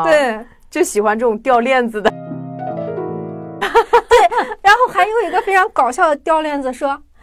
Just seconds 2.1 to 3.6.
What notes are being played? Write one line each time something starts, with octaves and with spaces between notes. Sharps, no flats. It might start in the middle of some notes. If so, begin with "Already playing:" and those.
Already playing: C3 E3 D#5 F5
C3 E3
F#5
A2 E3 D#5 F5
D5 E5
G#4 A#4
E4 F#4
A2 E3